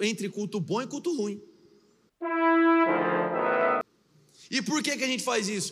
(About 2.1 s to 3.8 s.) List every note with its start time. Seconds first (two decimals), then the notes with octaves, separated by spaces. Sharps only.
2.23 E4
2.85 D2 G#2 D3 D#3 F3
3.33 A1 D#3 B3 B4 E5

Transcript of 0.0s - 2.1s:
entre culto bom e culto ruim.